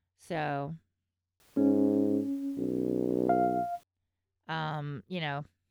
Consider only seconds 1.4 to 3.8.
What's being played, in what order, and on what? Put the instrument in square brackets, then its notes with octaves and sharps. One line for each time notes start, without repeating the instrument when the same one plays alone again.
[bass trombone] G#2 [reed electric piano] C#4
[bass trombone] B1
[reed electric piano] F5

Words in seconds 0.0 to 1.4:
So,